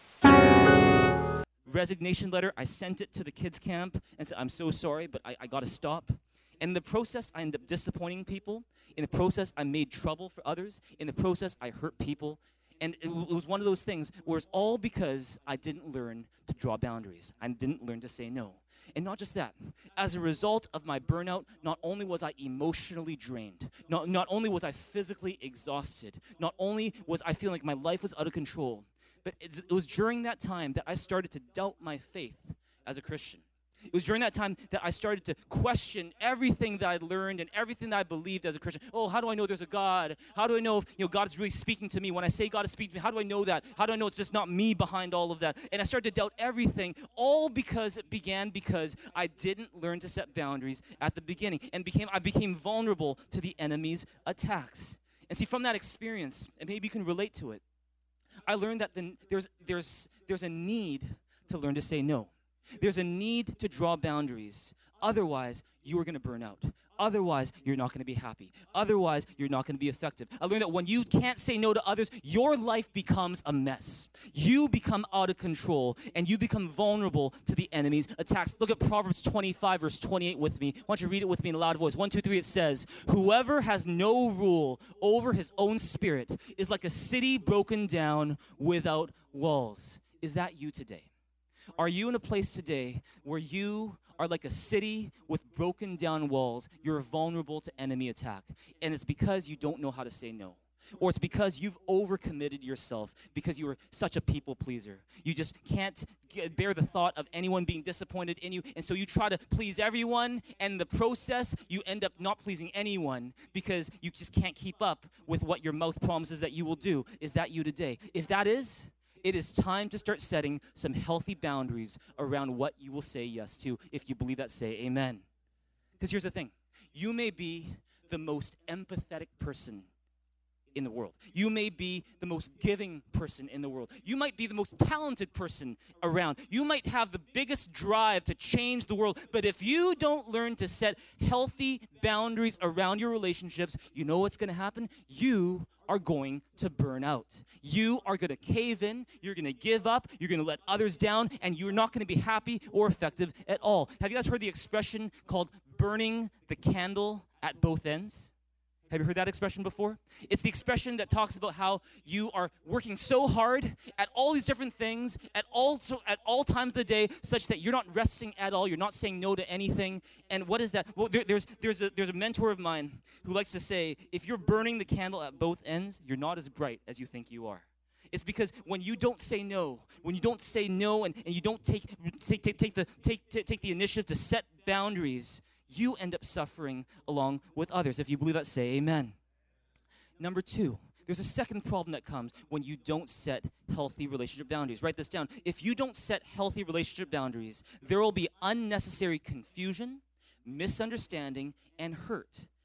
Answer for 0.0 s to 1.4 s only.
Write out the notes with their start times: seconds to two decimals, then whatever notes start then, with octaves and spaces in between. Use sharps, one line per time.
0.24 A#1 E2 G2 C3 C#4 F#4
0.63 D#1 G#4 F#6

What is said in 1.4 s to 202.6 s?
resignation letter. I sent it to the kids camp and said, "I'm so sorry, but I, I got to stop." In the process, I ended up disappointing people. In the process, I made trouble for others. In the process, I hurt people. And it, was one of those things where it's all because I didn't learn to draw boundaries. I didn't learn to say no. And not just that, as a result of my burnout, not only was I emotionally drained, not, not only was I physically exhausted, not only was I feeling like my life was out of control, but it was during that time that I started to doubt my faith as a Christian. It was during that time that I started to question everything that I'd learned and everything that I believed as a Christian. Oh, how do I know there's a God? How do I know if you know God is really speaking to me? When I say God is speaking to me, how do I know that? How do I know it's just not me behind all of that? And I started to doubt everything, all because it began because I didn't learn to set boundaries at the beginning and became I became vulnerable to the enemy's attacks. And see, from that experience, and maybe you can relate to it, I learned that then there's there's there's a need to learn to say no. There's a need to draw boundaries. Otherwise, you are going to burn out. Otherwise, you're not going to be happy. Otherwise, you're not going to be effective. I learned that when you can't say no to others, your life becomes a mess. You become out of control and you become vulnerable to the enemy's attacks. Look at Proverbs 25, verse 28 with me. Why don't you read it with me in a loud voice? One, two, three. It says, Whoever has no rule over his own spirit is like a city broken down without walls. Is that you today? Are you in a place today where you are like a city with broken down walls? You're vulnerable to enemy attack. And it's because you don't know how to say no. Or it's because you've overcommitted yourself because you are such a people pleaser. You just can't get, bear the thought of anyone being disappointed in you. And so you try to please everyone. And the process, you end up not pleasing anyone because you just can't keep up with what your mouth promises that you will do. Is that you today? If that is, it is time to start setting some healthy boundaries around what you will say yes to. If you believe that, say amen. Because here's the thing you may be the most empathetic person in the world. You may be the most giving person in the world. You might be the most talented person around. You might have the biggest drive to change the world. But if you don't learn to set healthy boundaries around your relationships, you know what's going to happen? You are going to burn out. You are going to cave in. You're going to give up. You're going to let others down, and you're not going to be happy or effective at all. Have you guys heard the expression called burning the candle at both ends? Have you heard that expression before? It's the expression that talks about how you are working so hard at all these different things at all at all times of the day, such that you're not resting at all. You're not saying no to anything. And what is that? Well, there, there's there's a there's a mentor of mine who likes to say, if you're burning the candle at both ends, you're not as bright as you think you are. It's because when you don't say no, when you don't say no and, and you don't take, take, take, take, the, take, take the initiative to set boundaries, you end up suffering along with others. If you believe that, say amen. Number two, there's a second problem that comes when you don't set healthy relationship boundaries. Write this down. If you don't set healthy relationship boundaries, there will be unnecessary confusion, misunderstanding, and hurt